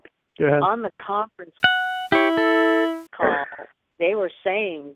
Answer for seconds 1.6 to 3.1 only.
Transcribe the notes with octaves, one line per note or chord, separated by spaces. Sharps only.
F#5
E4 G4 C#5
A4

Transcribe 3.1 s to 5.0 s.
call. They were saying